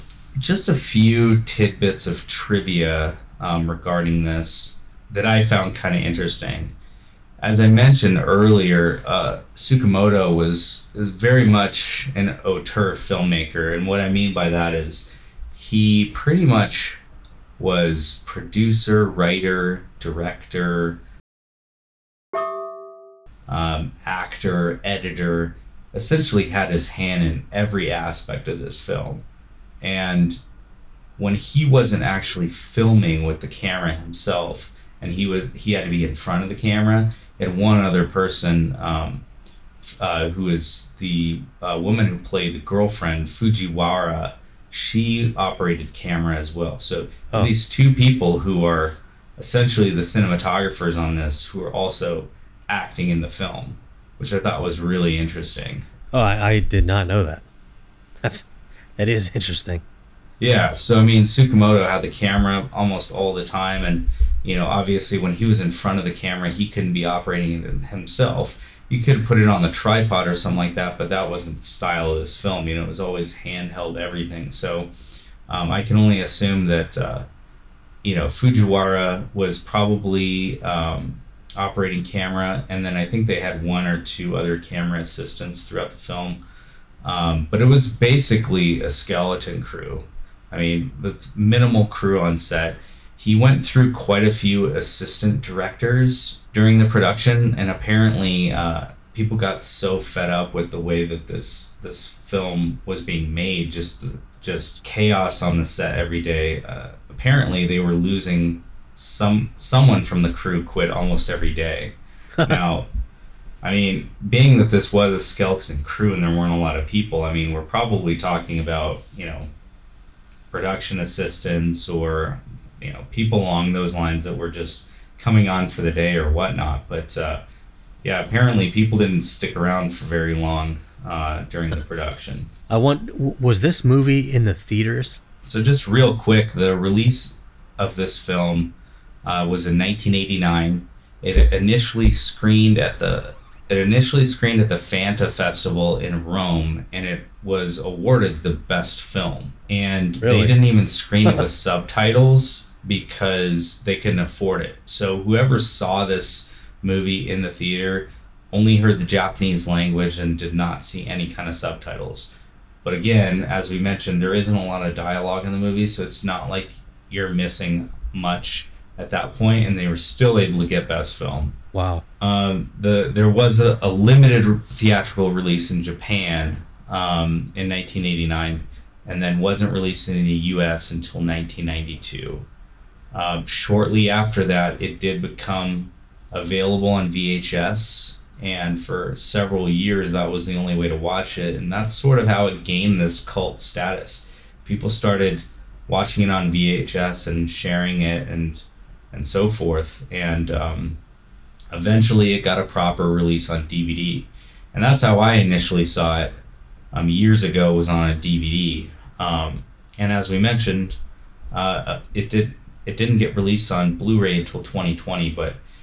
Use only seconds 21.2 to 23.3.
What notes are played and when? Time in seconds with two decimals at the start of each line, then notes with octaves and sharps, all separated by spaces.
22.33 G4 E5 D6 D#6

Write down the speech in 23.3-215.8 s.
um, actor, editor, essentially had his hand in every aspect of this film. And when he wasn't actually filming with the camera himself, and he was he had to be in front of the camera, and one other person um, uh, who is the uh, woman who played the girlfriend Fujiwara, she operated camera as well. So Oh. these two people who are essentially the cinematographers on this, who are also acting in the film, which I thought was really interesting. Oh, I, I did not know that. That's that is interesting. Yeah, so I mean, Tsukamoto had the camera almost all the time, and you know, obviously, when he was in front of the camera, he couldn't be operating it himself. You could put it on the tripod or something like that, but that wasn't the style of this film. You know, it was always handheld everything. So um, I can only assume that uh, you know Fujiwara was probably um, operating camera, and then I think they had one or two other camera assistants throughout the film. Um, but it was basically a skeleton crew. I mean, that's minimal crew on set. He went through quite a few assistant directors during the production, and apparently, uh, people got so fed up with the way that this this film was being made, just just chaos on the set every day. Uh, apparently, they were losing some someone from the crew quit almost every day. now, I mean, being that this was a skeleton crew and there weren't a lot of people, I mean, we're probably talking about you know production assistants or you know people along those lines that were just coming on for the day or whatnot. But uh, yeah, apparently people didn't stick around for very long uh, during the production. I want. Was this movie in the theaters? So just real quick, the release of this film uh, was in 1989. It initially screened at the it initially screened at the Fanta Festival in Rome, and it was awarded the best film. And Really? they didn't even screen it with subtitles because they couldn't afford it. So whoever saw this movie in the theater only heard the Japanese language and did not see any kind of subtitles. But again, as we mentioned, there isn't a lot of dialogue in the movie, so it's not like you're missing much at that point, and they were still able to get best film. Wow. Um, the there was a, a limited theatrical release in Japan um, in 1989, and then wasn't released in the U.S. until 1992. Um, shortly after that, it did become available on VHS, and for several years, that was the only way to watch it, and that's sort of how it gained this cult status. People started watching it on VHS and sharing it, and and so forth, and um, eventually it got a proper release on DVD, and that's how I initially saw it. Um, years ago was on a DVD, um, and as we mentioned, uh, it did it didn't get released on Blu-ray until 2020, but